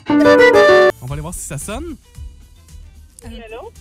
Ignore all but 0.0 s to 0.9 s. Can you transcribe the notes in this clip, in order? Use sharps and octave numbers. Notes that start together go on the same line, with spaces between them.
D4
D#5
B4 D5
A#4 B4
G#4 D5
F#4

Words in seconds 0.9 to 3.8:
On va aller voir si ça sonne. Allô?